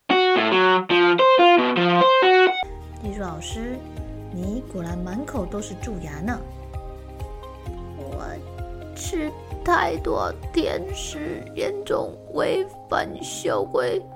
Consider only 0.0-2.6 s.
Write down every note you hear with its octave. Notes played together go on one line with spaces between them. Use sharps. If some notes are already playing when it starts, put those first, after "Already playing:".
F#4
A2
F#3
F3
C5
F4
B2
F3
C5
F#4
F#5